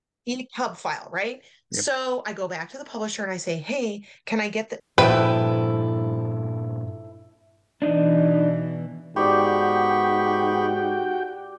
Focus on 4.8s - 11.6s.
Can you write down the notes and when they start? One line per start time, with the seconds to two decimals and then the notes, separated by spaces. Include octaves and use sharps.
4.98 G2 A#2 F3 E4 A4 B4 C5 G5
7.82 B2 E3 D4 D#4
9.16 G#2 B3 F#4 G4 D5 G5 B5 C#6